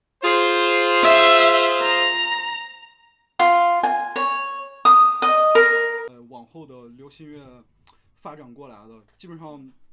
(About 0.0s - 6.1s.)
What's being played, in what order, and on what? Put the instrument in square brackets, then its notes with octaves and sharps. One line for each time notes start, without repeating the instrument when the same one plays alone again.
[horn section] F4 G#4 C5
[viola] E5
A#5
[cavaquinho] F4
G#5
C#5
D#6
D#5
A#4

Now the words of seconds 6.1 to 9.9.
往后的流行乐发展过来的，基本上